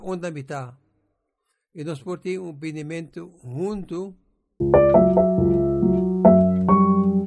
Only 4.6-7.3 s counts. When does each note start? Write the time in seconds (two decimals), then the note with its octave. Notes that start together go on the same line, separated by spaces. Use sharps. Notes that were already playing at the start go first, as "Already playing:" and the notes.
Already playing: C#2
4.74 D5
4.94 F#3 E5
5.17 E5
5.38 C#2
5.82 F#3
6.25 F#2 E5
6.68 G3 C#6